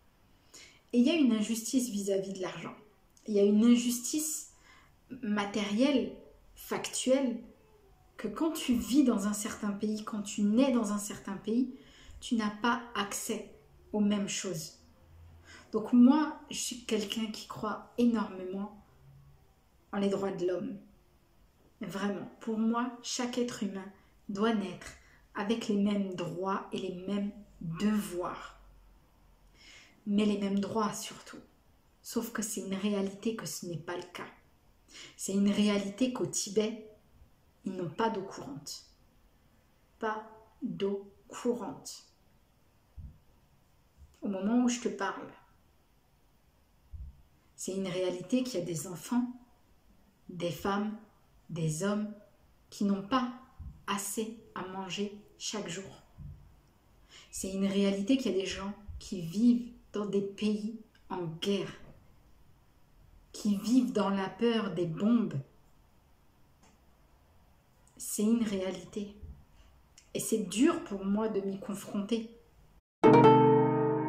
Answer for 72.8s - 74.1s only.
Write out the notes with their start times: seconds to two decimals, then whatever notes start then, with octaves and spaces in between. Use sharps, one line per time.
73.03 C3 D#3 A3 D#4 A4
73.13 A#4
73.24 A4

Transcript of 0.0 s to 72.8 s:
Et il y a une injustice vis-à-vis de l'argent. Il y a une injustice matérielle, factuelle, quand tu vis dans un certain pays, quand tu nais dans un certain pays, tu n'as pas accès aux mêmes choses. Donc moi, je suis quelqu'un qui croit énormément en les droits de l'homme. Vraiment, pour moi, chaque être humain doit naître avec les mêmes droits et les mêmes devoirs. Mais les mêmes droits surtout. Sauf que c'est une réalité que ce n'est pas le cas. C'est une réalité qu'au Tibet, ils n'ont pas d'eau courante. Pas d'eau courante. Au moment où je te parle, c'est une réalité qu'il y a des enfants, des femmes, des hommes qui n'ont pas assez à manger chaque jour. C'est une réalité qu'il y a des gens qui vivent dans des pays en guerre, qui vivent dans la peur des bombes. C'est une réalité. Et c'est dur pour moi de m'y confronter.